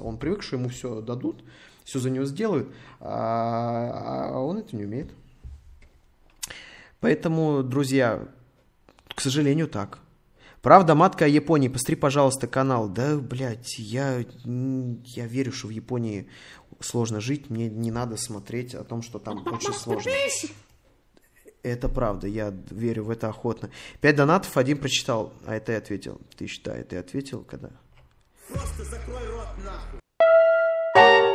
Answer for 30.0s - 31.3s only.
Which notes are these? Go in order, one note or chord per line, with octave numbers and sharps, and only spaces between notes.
E5 F6
G4 A#4 C#5 F#5 A5 A#5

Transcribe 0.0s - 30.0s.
Он привык, что ему все дадут, все за него сделают, а а он это не умеет. Поэтому, друзья, к сожалению, так. Правда, матка о Японии. Посмотри, пожалуйста, канал. Да, блядь, я, я верю, что в Японии сложно жить. Мне не надо смотреть о том, что там очень сложно. Это правда, я верю в это охотно. Пять донатов, один прочитал. А это я ответил. Ты считай, я ответил, когда? Просто закрой рот нахуй.